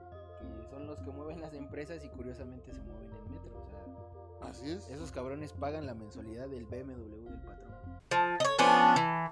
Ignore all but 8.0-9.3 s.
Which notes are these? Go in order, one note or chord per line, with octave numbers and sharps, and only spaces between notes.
F3
C#5 D#5
F3 B3 C#4 D4
E3